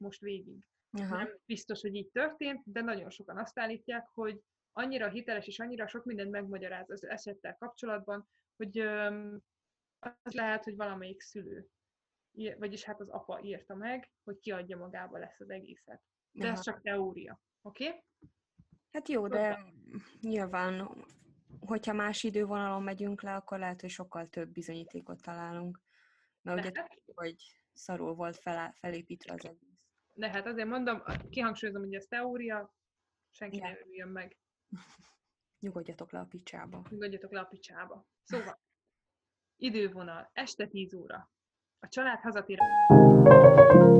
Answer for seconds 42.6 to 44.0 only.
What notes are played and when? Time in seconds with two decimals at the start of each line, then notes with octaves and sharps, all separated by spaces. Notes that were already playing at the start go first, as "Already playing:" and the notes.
Already playing: G#5
42.90 C#2 C3 D#3
43.26 C#5
43.31 C5
43.44 C#5
43.58 C#5
43.70 C#2 C#3 F3 C5
43.81 A#4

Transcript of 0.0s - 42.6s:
most végig. Aha. Nem biztos, hogy így történt, de nagyon sokan azt állítják, hogy annyira hiteles és annyira sok mindent megmagyaráz az esettel kapcsolatban, hogy az lehet, hogy valamelyik szülő, vagyis hát az apa írta meg, hogy kiadja magába lesz az egészet. De ez csak teória. Oké? Okay? Hát jó, de nyilván, hogyha más idővonalon megyünk le, akkor lehet, hogy sokkal több bizonyítékot találunk. Mert ugye hogy szarul volt fel, felépítve az egész. De hát azért mondom, kihangsúlyozom, hogy ez teória, senki Ja. ne örüljön meg. Nyugodjatok le a picsába. Nyugodjatok le a picsába. Szóval, idővonal, este 10 óra. A család hazatér